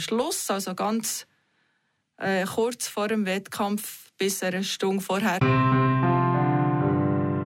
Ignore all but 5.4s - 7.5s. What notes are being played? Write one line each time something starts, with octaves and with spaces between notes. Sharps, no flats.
C3 C4
C3 C4
F3 F4
D3 D4
G2 G3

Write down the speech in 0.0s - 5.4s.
Schluss, also ganz äh, kurz vor dem Wettkampf bis eine Stunde vorher